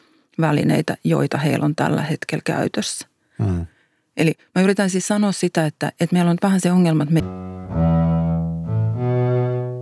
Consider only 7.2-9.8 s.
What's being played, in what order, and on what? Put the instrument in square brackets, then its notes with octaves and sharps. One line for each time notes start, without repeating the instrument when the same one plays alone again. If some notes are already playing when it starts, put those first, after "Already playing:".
Already playing: [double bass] F#2
E2
A2
B2